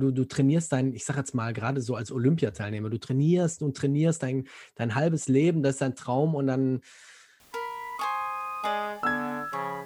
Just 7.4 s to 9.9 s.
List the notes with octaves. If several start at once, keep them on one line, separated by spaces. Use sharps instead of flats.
A#4 B5
C5 G#5 C#6 D#6
G#3 G#4 D5
D3 B3 E6 G#6
C#3 F3 B5 C#6